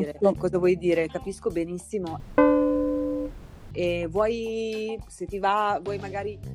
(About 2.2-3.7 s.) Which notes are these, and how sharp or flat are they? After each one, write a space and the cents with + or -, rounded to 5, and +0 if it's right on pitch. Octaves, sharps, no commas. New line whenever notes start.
D4 +0 C5 -45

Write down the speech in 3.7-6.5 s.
E vuoi, se ti va, vuoi magari